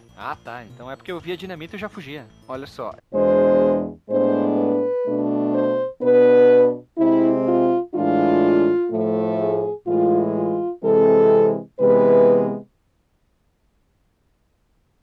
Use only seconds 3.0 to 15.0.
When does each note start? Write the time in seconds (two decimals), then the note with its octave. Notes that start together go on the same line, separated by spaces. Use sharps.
3.14 E2 B2 G#3 D4 C5
4.10 A2 G#3 B3 D4 C5
4.58 B4
5.06 B2 A3 D4
5.53 C5
6.02 B2 B3 D4 B4
6.98 C3 G#3 C4 E4
7.47 F4
7.94 A2 E3 G#3 D4 F4
8.91 A2 F3 A3
9.39 G#4
9.86 A2 E3 G#3 F4
10.35 F4
10.83 C3 E3 G#3 C4 A4
11.79 C3 E3 G#3 B3 B4